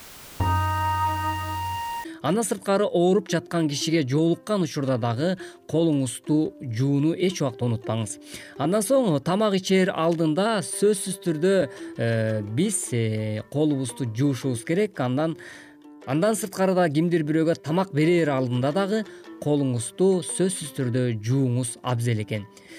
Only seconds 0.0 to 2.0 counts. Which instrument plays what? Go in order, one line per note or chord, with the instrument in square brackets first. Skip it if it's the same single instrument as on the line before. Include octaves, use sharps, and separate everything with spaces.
[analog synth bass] F#2 [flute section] D#4 [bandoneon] A#5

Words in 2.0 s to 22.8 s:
Андан сырткары ооруп жаткан кишиге жолуккан учурда дагы колуңузду жууну эч убакта унутпаңыз. Андан соң тамак ичер алдында сөзсүз түрдө э, биз э, колубузду жуушубуз керек. Андан андан сырткары да кимдир бирөөгө тамак берер алдында дагы колуңузду сөзсүз түрдө жууңуз абзел экен.